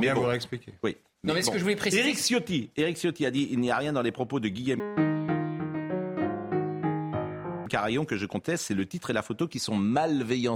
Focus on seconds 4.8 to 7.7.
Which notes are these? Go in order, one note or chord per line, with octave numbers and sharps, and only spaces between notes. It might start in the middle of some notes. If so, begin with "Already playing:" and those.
Already playing: G#3
D#3 D#4
D#3 F4
D#3
D#4
F#3
D#4
G#2 F4
D#3 F#4
D#3 G#4
G#1 D#5
F3